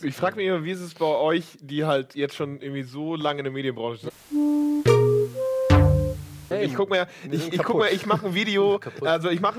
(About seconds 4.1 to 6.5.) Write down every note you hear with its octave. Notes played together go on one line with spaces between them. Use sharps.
D4
B2 G#4 A#4 D6
C5
C#2 F#2 D3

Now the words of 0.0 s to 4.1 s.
Ich frage mich immer, wie ist es bei euch, die halt jetzt schon irgendwie so lange in der Medienbranche sind?